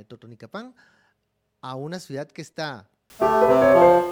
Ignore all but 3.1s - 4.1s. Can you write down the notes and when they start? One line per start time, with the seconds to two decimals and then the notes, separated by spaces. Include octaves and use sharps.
3.21 A3 G4
3.41 B4
3.48 C3
3.62 C#5
3.74 F3
3.81 C5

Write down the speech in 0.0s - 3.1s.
Totonicapán a una ciudad que está